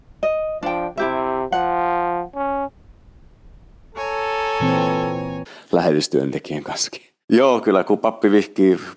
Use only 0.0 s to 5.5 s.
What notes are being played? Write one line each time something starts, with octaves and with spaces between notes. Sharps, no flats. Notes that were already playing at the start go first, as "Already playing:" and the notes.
D#5
F3 D4 G5
C3 E4 G4 E5
F3 F#5
C#4
A4 C#5 G#5 A#5
A#2 E3 C4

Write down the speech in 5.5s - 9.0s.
lähetystyöntekijän kanssakin. Joo, kyllä kun pappi vihkii